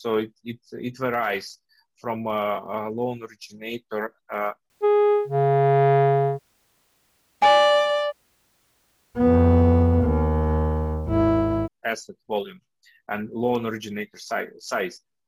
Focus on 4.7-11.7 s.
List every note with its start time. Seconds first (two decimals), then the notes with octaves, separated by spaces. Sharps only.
4.83 G#4
5.28 C#3
7.42 D5 G#5
9.18 F2 B3
10.02 D#2
11.06 G#1 E4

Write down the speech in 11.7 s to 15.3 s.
asset volume and loan originator si- size.